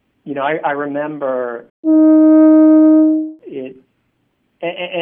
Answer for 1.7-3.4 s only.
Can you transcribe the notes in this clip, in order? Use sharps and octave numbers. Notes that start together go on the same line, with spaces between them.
D#4